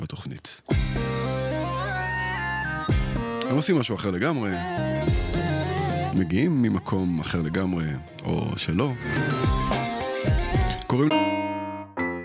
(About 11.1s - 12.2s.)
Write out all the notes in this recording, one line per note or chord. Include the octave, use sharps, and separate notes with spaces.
G2 D#4
F2 B6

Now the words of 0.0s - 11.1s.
בתוכנית. הם עושים משהו אחר לגמרי, מגיעים ממקום אחר לגמרי, או שלא. קוראים